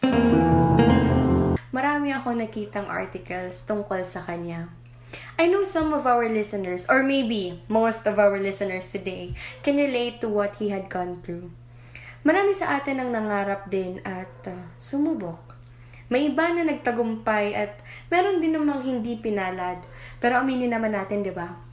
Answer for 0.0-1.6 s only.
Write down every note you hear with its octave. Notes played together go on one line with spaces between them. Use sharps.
C4
E2 A#3
E3
F1
F1
A#3
E2 C4
C3
F3